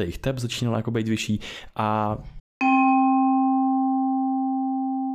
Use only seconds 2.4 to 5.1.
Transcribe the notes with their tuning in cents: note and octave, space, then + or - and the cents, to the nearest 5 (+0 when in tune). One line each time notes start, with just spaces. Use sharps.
C4 +25 G5 +5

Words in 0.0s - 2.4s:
jejich tep začínal jako být vyšší a